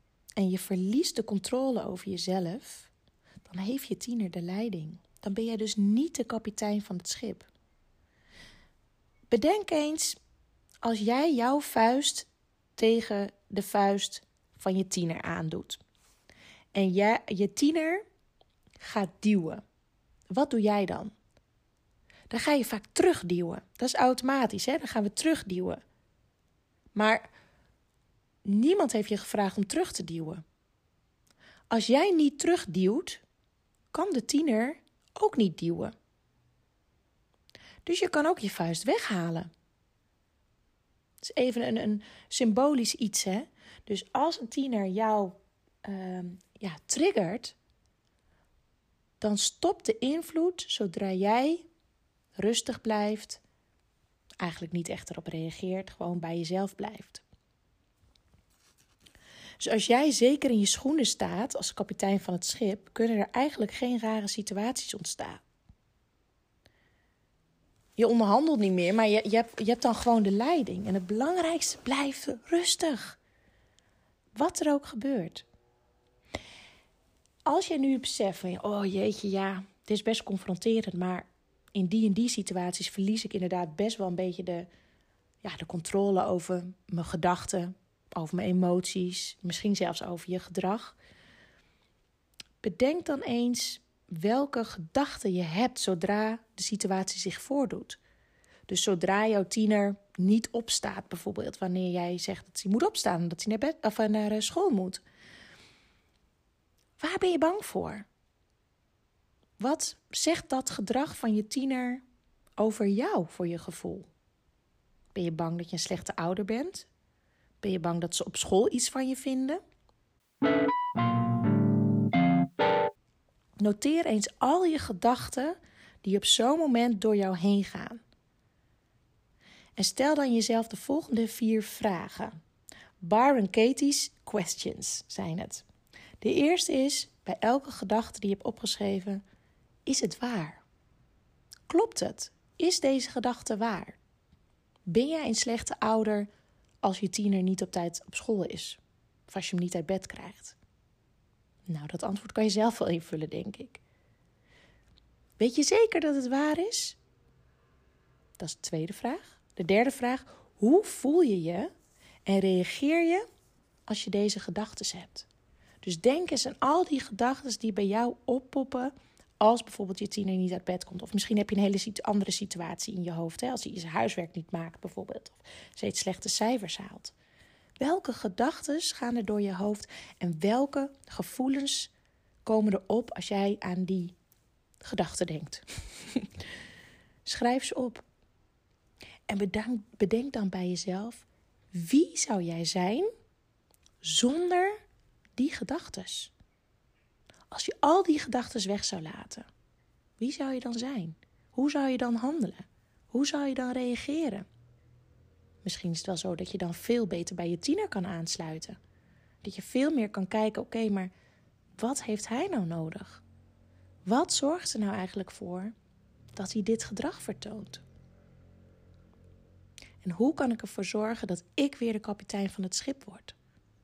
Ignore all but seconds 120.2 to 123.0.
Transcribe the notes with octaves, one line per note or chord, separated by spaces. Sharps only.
C#4 D4 A4 B4 E5
B5
B1 A#2 F5 C6
A2 D3 G3
D2 F3 C4 F5
G#4 A#4 B4 D5 G5 A5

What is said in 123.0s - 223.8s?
Noteer eens al je gedachten die op zo'n moment door jou heen gaan. En stel dan jezelf de volgende vier vragen. Byron Katie's questions zijn het. De eerste is: bij elke gedachte die je hebt opgeschreven, is het waar? Klopt het? Is deze gedachte waar? Ben jij een slechte ouder als je tiener niet op tijd op school is? Of als je hem niet uit bed krijgt? Nou, dat antwoord kan je zelf wel invullen, denk ik. Weet je zeker dat het waar is? Dat is de tweede vraag. De derde vraag: hoe voel je je en reageer je als je deze gedachten hebt? Dus denk eens aan al die gedachten die bij jou oppoppen als bijvoorbeeld je tiener niet uit bed komt. Of misschien heb je een hele andere situatie in je hoofd. Hè? Als hij zijn huiswerk niet maakt bijvoorbeeld. Of steeds slechte cijfers haalt. Welke gedachten gaan er door je hoofd en welke gevoelens komen er op als jij aan die gedachten denkt? Schrijf ze op. En bedank, bedenk dan bij jezelf: wie zou jij zijn zonder die gedachten? Als je al die gedachten weg zou laten, wie zou je dan zijn? Hoe zou je dan handelen? Hoe zou je dan reageren? Misschien is het wel zo dat je dan veel beter bij je tiener kan aansluiten. Dat je veel meer kan kijken: oké, maar wat heeft hij nou nodig? Wat zorgt er nou eigenlijk voor dat hij dit gedrag vertoont? En hoe kan ik ervoor zorgen dat ik weer de kapitein van het schip word?